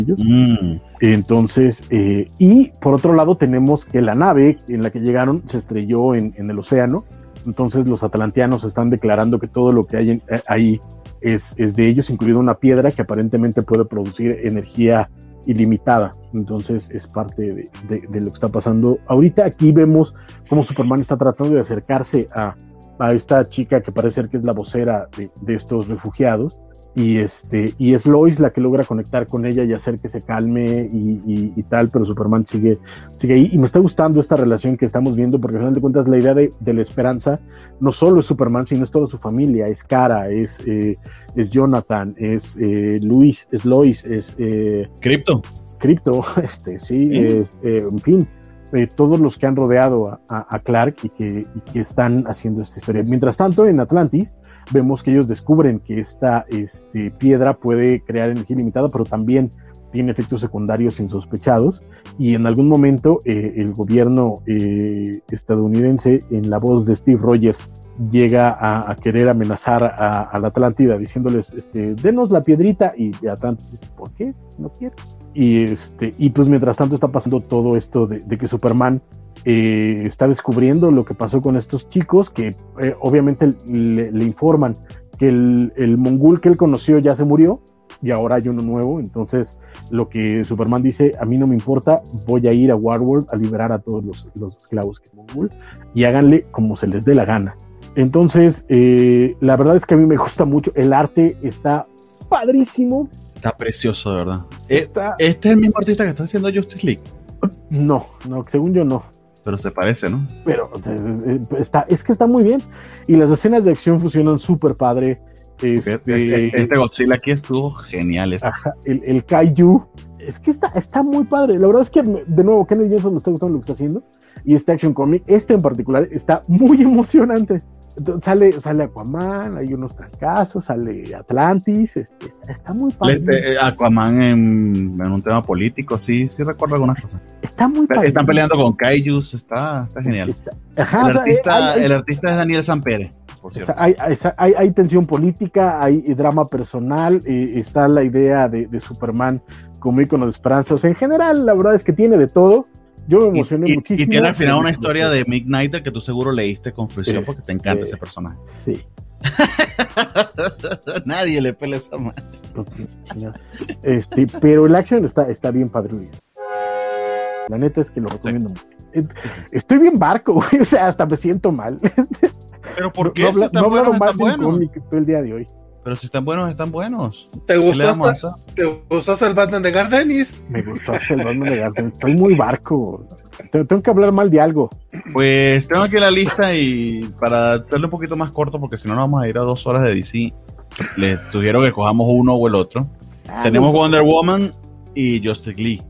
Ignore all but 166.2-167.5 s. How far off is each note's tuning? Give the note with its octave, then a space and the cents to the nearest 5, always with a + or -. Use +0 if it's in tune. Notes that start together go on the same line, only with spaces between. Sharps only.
G#4 -15 C5 -25 F#5 -20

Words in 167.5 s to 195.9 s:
La neta es que lo recomiendo mucho. Eh, estoy bien barco, güey. O sea, hasta me siento mal. Pero ¿por qué? No, no, no he hablado mal de un cómic todo el día de hoy. Pero si están buenos, están buenos. ¿Te gustó, hasta, ¿te gustó hasta el Batman de Gardenis? Me gustó hasta el Batman de Gardenis. Estoy muy barco. Tengo que hablar mal de algo. Pues tengo aquí la lista y para hacerlo un poquito más corto, porque si no nos vamos a ir a dos horas de DC, les sugiero que cojamos uno o el otro. Ah, Tenemos Wonder Woman y Justice League.